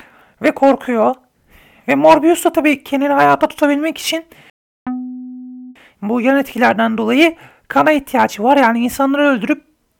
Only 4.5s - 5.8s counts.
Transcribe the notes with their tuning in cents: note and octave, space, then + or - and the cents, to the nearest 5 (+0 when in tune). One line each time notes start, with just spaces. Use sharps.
B3 +35